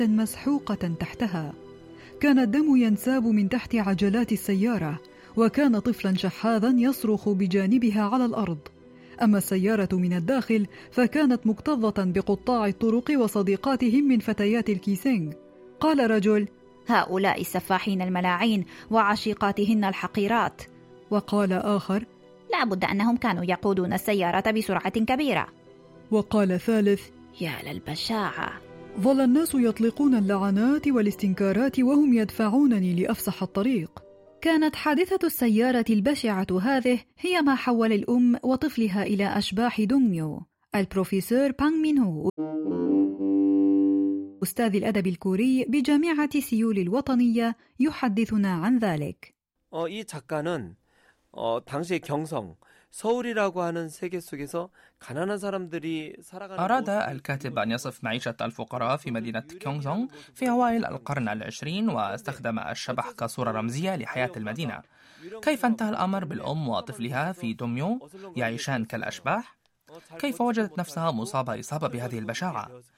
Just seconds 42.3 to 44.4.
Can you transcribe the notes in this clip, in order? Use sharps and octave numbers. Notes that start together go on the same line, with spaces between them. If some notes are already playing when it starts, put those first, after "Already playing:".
D#3
G2
F2
G2
G2